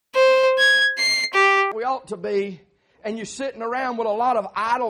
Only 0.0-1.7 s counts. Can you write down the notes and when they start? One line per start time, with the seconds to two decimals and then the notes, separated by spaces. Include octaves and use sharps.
0.15 C5
0.58 G#6
0.98 C7
1.33 G4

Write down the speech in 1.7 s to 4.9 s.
we ought to be, and you're sitting around with a lot of idle